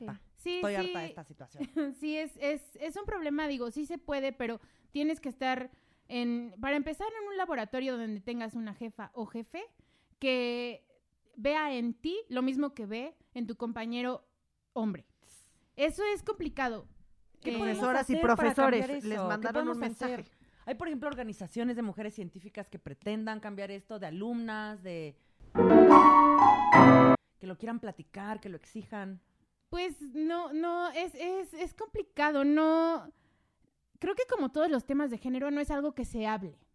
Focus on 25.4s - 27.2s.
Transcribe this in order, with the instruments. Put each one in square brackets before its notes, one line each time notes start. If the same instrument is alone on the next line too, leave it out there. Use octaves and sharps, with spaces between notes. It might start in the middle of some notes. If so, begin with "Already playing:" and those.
[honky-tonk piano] F#2 A#4
A3 D#4 E4 F#4
D4 A#5 B5 C#6
G#5 B5
A1 C3 B5 B6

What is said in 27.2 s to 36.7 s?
que lo quieran platicar, que lo exijan. Pues no, no, es, es, es complicado, no... Creo que como todos los temas de género no es algo que se hable.